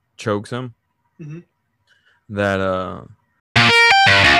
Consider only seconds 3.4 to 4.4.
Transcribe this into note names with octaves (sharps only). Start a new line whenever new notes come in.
A#2
A#4
G5
G2
C#2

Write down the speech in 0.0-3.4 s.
chokes him, mm-hmm. that uh